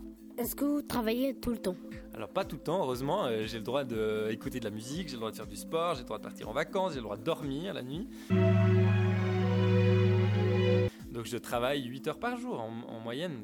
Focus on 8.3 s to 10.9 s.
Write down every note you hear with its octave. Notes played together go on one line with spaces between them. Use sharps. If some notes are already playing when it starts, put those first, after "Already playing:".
Already playing: G#2 F#3 E5
G#5
F#5
B4
G#4
B4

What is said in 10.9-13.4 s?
Donc je travaille 8 heures par jour en, en moyenne.